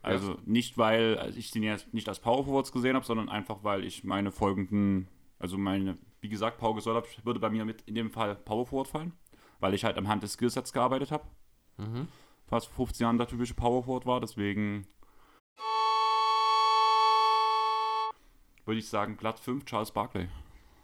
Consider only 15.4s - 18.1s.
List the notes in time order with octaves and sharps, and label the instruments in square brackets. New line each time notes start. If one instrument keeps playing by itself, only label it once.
[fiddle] A4 C#6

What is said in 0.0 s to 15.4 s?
Also ja. nicht, weil ich den jetzt nicht als Power Forwards gesehen habe, sondern einfach, weil ich meine folgenden, also meine, wie gesagt, Paul Gasol würde bei mir mit in dem Fall Power Forward fallen, weil ich halt am Hand des Skillsets gearbeitet habe. Mhm. Fast 15 Jahren der typische Power Forward war, deswegen